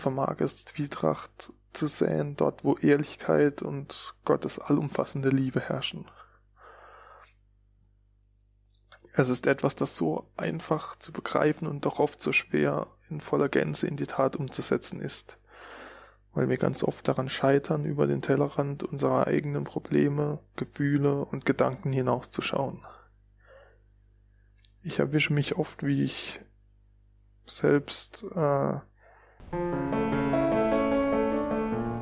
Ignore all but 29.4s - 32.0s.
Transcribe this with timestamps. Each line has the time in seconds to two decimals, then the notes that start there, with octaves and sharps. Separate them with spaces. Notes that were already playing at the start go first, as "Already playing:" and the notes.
29.53 F3
29.72 C#3
29.93 A3
30.12 C#3
30.33 E4
30.52 A3
30.72 C#4
30.91 C#4
31.12 A3
31.32 D4
31.51 A3
31.72 A#2